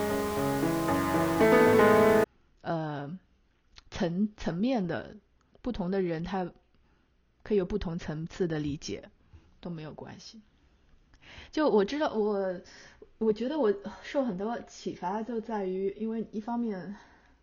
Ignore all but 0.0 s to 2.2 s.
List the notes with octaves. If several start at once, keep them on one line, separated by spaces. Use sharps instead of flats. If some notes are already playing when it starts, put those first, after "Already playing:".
Already playing: F#2 G#3
F#2
C#3
E3
F#2
E3
E3 A3
B3
A3
A2
A3
G#3
E3
A3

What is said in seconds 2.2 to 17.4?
呃层层面的。不同的人，他可以有不同层次的理解，都没有关系。就我知道，我我觉得我受很多启发，就在于，因为一方面，